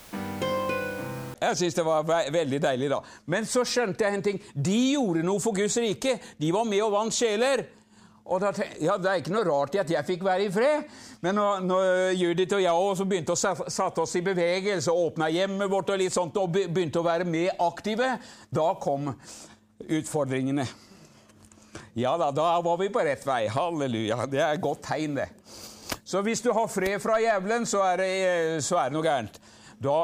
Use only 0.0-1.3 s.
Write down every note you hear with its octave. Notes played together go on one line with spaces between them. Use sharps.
G2 D#3 G3 B3
C5
B4
C3 E3 G#3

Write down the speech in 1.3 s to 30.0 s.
Jeg syntes det var ve veldig deilig da. Men så skjønte jeg en ting. De gjorde noe for Guds rike. De var med og vant sjeler. Og da ja, Det er ikke noe rart i at jeg fikk være i fred, men når, når Judith og jeg også begynte å satte oss i bevegelse, åpna hjemmet vårt og litt sånt, og begynte å være mer aktive, da kom utfordringene. Ja da, da var vi på rett vei. Halleluja. Det er et godt tegn, det. Så hvis du har fred fra jævelen, så er det, så er det noe gærent. Da,